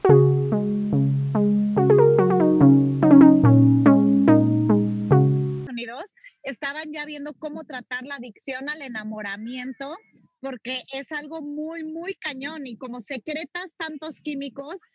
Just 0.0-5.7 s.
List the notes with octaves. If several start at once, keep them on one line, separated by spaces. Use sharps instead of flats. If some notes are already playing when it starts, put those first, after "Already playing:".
F#4
C#3 G#4
G#3
C#3
G#3
C#3 F#4
G#4
A#4
F#3 F#4
F#4
D#4
C#3 C#4
F#3 D#4
C#4
D#4
A#2 C#4
G#3 C#4
A#2 D#4
G#3
C#3 F#4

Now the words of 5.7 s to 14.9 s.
Unidos estaban ya viendo cómo tratar la adicción al enamoramiento, porque es algo muy, muy cañón y como secretas tantos químicos,